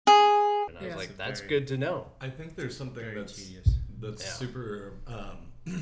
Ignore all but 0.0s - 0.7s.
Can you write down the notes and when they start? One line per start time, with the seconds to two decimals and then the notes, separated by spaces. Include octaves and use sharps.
0.07 G#4